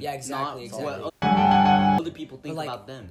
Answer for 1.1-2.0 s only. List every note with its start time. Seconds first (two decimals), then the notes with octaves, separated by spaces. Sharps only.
1.22 G2 D3 G3 F#5 G#5
1.37 G5 A5
1.51 F#5 G#5
1.65 F#5 G#5